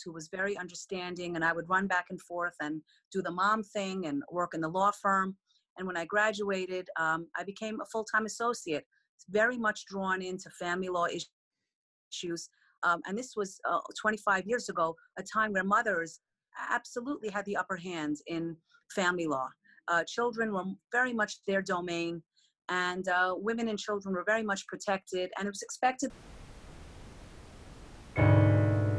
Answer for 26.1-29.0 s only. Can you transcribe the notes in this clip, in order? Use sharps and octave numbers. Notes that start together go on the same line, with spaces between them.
D2 G#2 B2 C#7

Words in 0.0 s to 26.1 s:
who was very understanding, and I would run back and forth and do the mom thing and work in the law firm. And when I graduated, um, I became a full time associate very much drawn into family law issues. Um, and this was uh, 25 years ago, a time where mothers absolutely had the upper hand in family law. Uh, children were very much their domain, and uh, women and children were very much protected. And it was expected